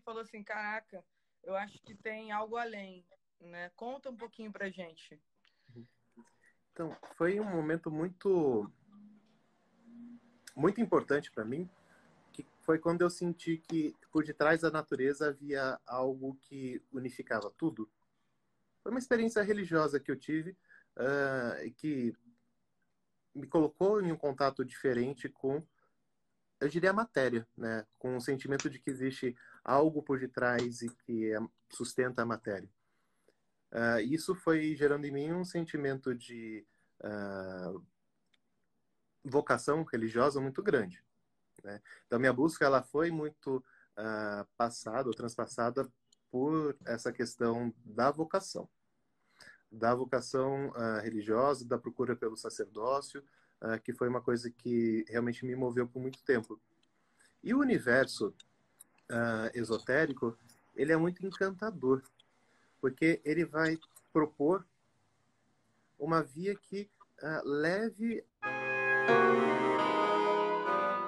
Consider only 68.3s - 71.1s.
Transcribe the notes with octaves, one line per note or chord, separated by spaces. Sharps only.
A2 C3 G#5
A#3 F#4
D#4
F3 G#3 B4
A#2 F3 G3 B3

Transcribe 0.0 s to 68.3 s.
falou assim, caraca, eu acho que tem algo além, né? Conta um pouquinho pra gente. Então, foi um momento muito muito importante para mim, que foi quando eu senti que por detrás da natureza havia algo que unificava tudo. Foi uma experiência religiosa que eu tive uh, que me colocou em um contato diferente com, eu diria, a matéria, né? com o sentimento de que existe algo por detrás e que é, sustenta a matéria. Uh, isso foi gerando em mim um sentimento de uh, vocação religiosa muito grande. Né? Então, minha busca ela foi muito uh, passada ou transpassada por essa questão da vocação da vocação uh, religiosa, da procura pelo sacerdócio, uh, que foi uma coisa que realmente me moveu por muito tempo. E o universo uh, esotérico, ele é muito encantador, porque ele vai propor uma via que leve